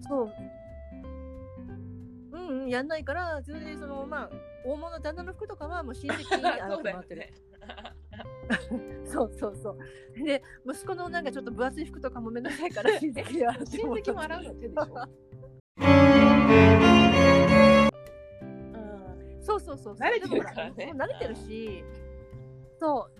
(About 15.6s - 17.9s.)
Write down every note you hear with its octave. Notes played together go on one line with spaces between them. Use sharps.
F#2 D3 C#4
D2 D3
F#2 C#3 A3
D2 C#3 F4
F2 C#3 C#5
D2 D3 C#5